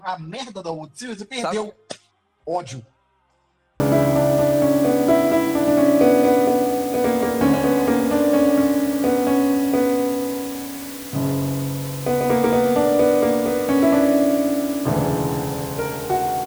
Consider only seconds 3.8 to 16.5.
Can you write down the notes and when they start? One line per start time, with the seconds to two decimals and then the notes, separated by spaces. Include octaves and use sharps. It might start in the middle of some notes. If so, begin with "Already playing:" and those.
Already playing: C#2 C#3 E3 D4
3.92 E4
4.16 D4
4.39 D4
4.62 C#4
4.85 B3
5.08 E4
5.31 E4
5.55 D4
5.68 D4
5.77 C#4
6.01 B3
6.24 B3
6.47 B3
6.94 B3
7.04 A#3
7.23 A#3
7.41 D2 D3 C#4
7.54 C#4
7.64 B3
7.87 A#3
8.11 D4
8.33 C#4
8.58 C#4
9.04 B3
9.27 C#4
9.74 B3
11.13 F#1 F#2 C#3
12.06 B3
12.21 B3
12.30 A#3
12.44 A#3
12.53 B3
12.76 D4
12.99 B3
13.22 A#3
13.46 B3
13.69 C#4
13.83 E4
13.92 D4
14.85 E1 D2 C#3 E3
15.78 A#4
16.10 F#4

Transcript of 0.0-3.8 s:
a merda da World Series e perdeu. Ódio.